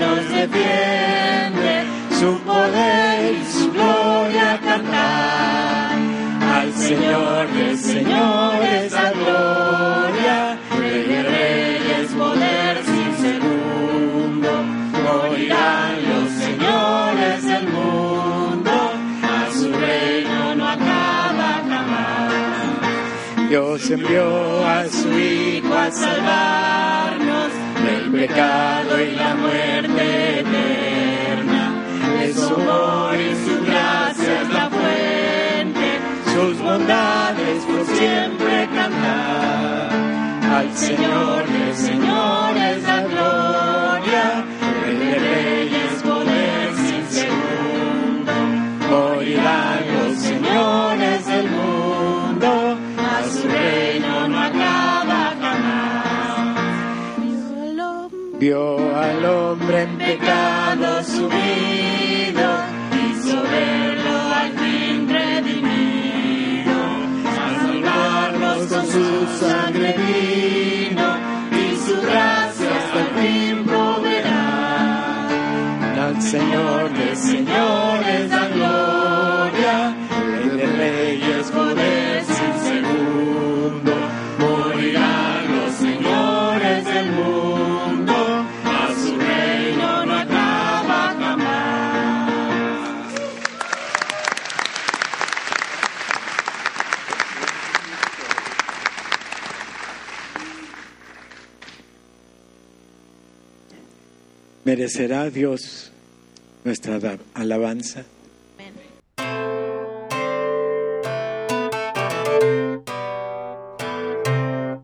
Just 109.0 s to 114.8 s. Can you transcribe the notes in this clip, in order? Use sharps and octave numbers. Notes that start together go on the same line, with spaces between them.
B2 A3 C4 C5
D3 G3 C4 C5
C3 E3 A3
B3 B4
A3 A4
B2 F#3 G3 A3 G4
E3 E4
D3 D4
C3 C4
B2 G3 B3
A2 E3 G3 B3
C3 C4